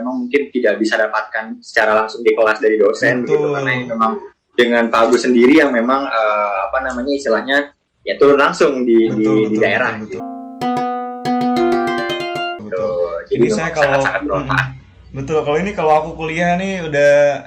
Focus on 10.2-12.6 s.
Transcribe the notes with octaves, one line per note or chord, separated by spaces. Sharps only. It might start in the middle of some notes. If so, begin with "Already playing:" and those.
Already playing: A#3 C4
B3
B3
B3
B3
F4
G4
C5
D5
D#5
F5
F5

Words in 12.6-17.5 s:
Betul, betul. Jadi, Jadi saya kalau sangat, sangat bermanfaat. Hmm Betul, kalau ini kalau aku kuliah nih udah